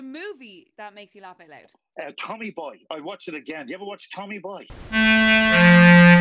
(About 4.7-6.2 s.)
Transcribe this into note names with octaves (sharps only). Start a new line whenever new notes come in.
A3
F3